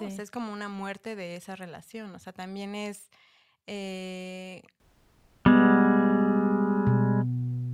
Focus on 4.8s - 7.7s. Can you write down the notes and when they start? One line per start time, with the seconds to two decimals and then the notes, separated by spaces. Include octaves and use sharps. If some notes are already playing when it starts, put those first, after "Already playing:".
5.46 G3 G#3 B3
6.87 B2